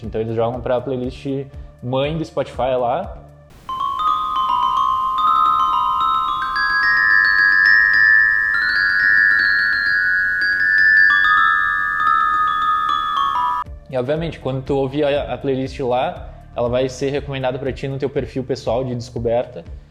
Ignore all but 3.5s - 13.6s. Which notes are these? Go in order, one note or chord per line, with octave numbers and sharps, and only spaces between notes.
C6
C#6
D#6
D6
C6
B5
C6
C#6
D#6
E6
D#6
E6
C6
B5
E6
E6
D6
G6
G#6
G#6
A#6
A6
G#6
G6
G#6
A6
A#6
A6
F6
F#6
G6
G#6
G#6
A#6
A6
G#6
F6
G6
F#6
G6
F#6
G#6
G#6
G#6
A6
A6
G#6
D6
D#6
E6
D#6
E6
D#6
D#6
D6
D#6
D6
C#6
B5